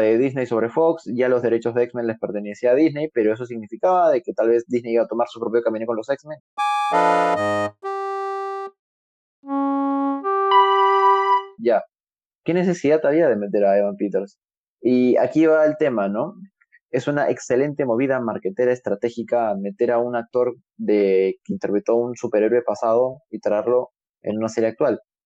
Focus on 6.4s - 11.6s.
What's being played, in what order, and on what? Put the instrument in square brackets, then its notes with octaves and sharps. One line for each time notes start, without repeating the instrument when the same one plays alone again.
[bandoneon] G#5 D6
F3 D4 A4 B4 D#5 F5
G#2 D#5
G4
[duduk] C#4
G4
[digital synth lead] B5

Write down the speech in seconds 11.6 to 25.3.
Ya. ¿Qué necesidad había de meter a Evan Peters? Y aquí va el tema, ¿no? Es una excelente movida marquetera estratégica meter a un actor de que interpretó un superhéroe pasado y traerlo en una serie actual.